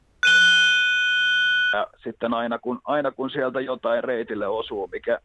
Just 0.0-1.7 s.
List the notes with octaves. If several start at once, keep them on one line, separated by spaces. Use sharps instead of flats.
F#6 D#7 G7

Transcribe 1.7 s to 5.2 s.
Ja sitten aina kun, aina kun sieltä jotain reitille osuu, mikä,